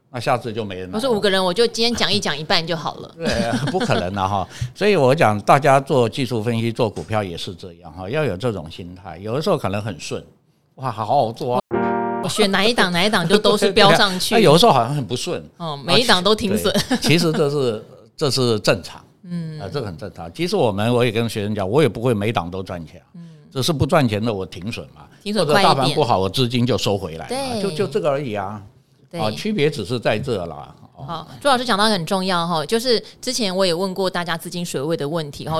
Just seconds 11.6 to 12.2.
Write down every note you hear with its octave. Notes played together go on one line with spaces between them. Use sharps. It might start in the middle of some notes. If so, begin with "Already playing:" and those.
A#2 G3 A#3